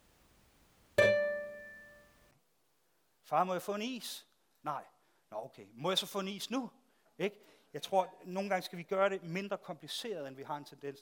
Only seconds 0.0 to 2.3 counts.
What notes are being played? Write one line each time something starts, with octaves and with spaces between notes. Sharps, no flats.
D5